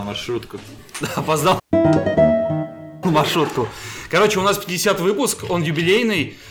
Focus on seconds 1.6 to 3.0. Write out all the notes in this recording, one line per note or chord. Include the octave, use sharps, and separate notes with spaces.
E4
D#3
C#5
D#5
D#2 E5
D#3